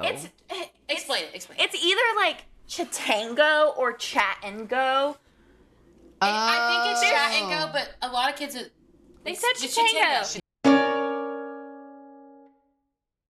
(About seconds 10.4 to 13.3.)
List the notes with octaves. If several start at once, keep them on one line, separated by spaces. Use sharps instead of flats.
C#4 A#4 C#5 D5